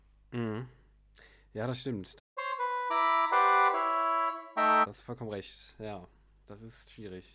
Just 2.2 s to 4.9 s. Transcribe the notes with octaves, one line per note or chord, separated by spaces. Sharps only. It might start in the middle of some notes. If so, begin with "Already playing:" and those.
C5 C#5
B4
E4 A#5 B5 D6
G4 B4 C5 D5 F#5
E4 C#5
A3 D#4 E5 G5 A#5 C#6